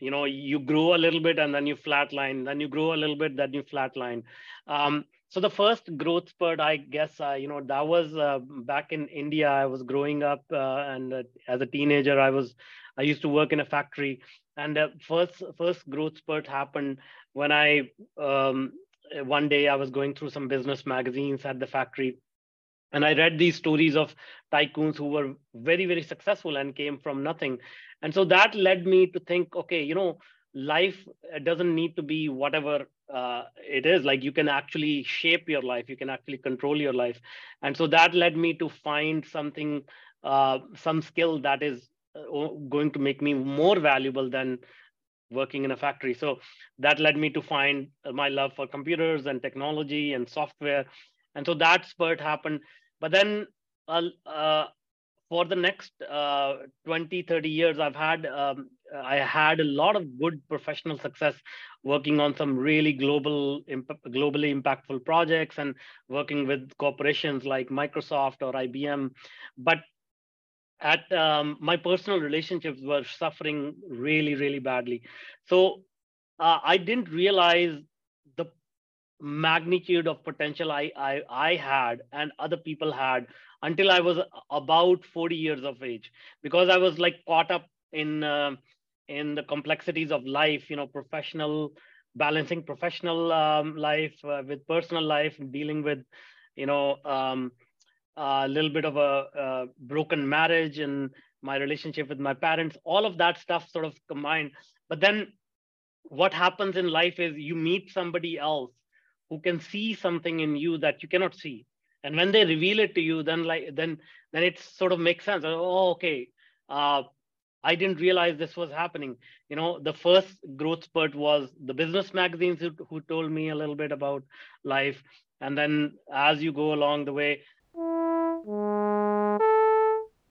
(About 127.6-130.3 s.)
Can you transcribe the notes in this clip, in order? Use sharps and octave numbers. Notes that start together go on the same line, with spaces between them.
E4
G#3
A4